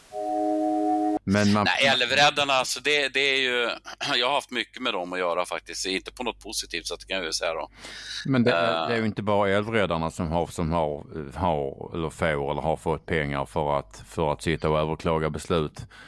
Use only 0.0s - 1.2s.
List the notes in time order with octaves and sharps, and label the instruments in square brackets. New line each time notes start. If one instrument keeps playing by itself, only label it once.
[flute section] D#4 G#4 D#5 F#5